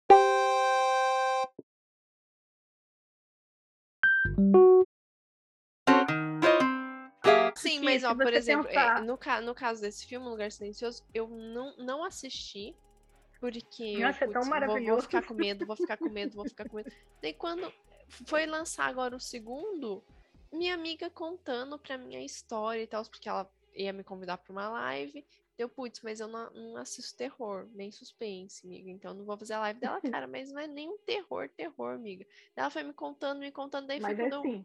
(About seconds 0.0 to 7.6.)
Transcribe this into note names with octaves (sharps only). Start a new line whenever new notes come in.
G4 C5 G5
G6
G1
G3
F#4
C4 C#4 F#4 A4 C5 C#5
D#3
E4 F4 C5 C#5 D#5
C4
F#3 A#3 G4 G#4 E5 F5